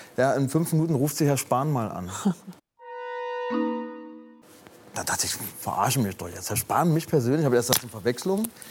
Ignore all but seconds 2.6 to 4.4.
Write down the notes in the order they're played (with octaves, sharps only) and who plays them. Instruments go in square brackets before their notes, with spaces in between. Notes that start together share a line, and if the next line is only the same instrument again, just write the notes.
[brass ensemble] B4 A#5
[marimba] A#3 C#4 D#4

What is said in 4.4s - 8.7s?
Da dachte ich, verarschen mich doch jetzt. Herr Spahn, mich persönlich, habe erst das eine Verwechslung.